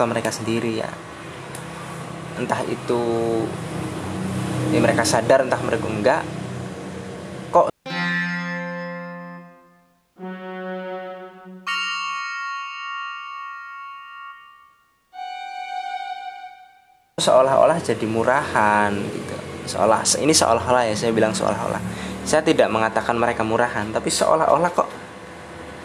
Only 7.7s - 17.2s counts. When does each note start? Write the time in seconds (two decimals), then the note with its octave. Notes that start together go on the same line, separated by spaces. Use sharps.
7.86 F3 C4
10.21 F#3
11.67 C#6 D6 F6 A#6 C#7 F7
15.15 F#5 G5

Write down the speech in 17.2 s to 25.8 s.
seolah-olah jadi murahan gitu seolah ini seolah-olah ya saya bilang seolah-olah. Saya tidak mengatakan mereka murahan tapi seolah-olah kok